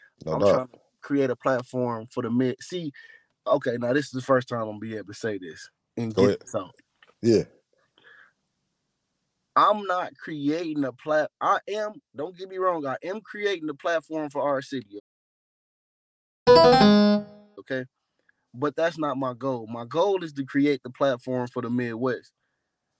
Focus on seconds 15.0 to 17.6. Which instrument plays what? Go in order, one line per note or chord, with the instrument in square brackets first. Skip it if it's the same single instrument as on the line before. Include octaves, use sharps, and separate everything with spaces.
[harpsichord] B3
E4
B3
C4
G#3